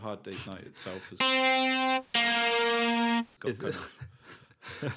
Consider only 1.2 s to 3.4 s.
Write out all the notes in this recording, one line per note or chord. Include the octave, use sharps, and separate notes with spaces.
C4
A#3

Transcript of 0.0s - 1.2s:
Hard Day's Night itself has